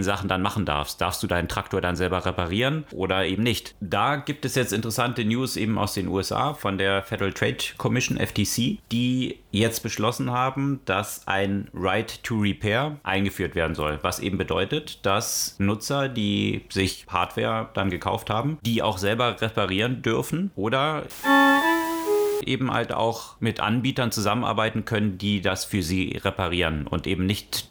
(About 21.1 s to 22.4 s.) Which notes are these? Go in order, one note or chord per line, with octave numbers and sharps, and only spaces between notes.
C#4 A5
E4
G#4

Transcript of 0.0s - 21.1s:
Sachen dann machen darfst. Darfst du deinen Traktor dann selber reparieren oder eben nicht? Da gibt es jetzt interessante News eben aus den USA von der Federal Trade Commission FTC, die jetzt beschlossen haben, dass ein Right to Repair eingeführt werden soll, was eben bedeutet, dass Nutzer, die sich Hardware dann gekauft haben, die auch selber reparieren dürfen oder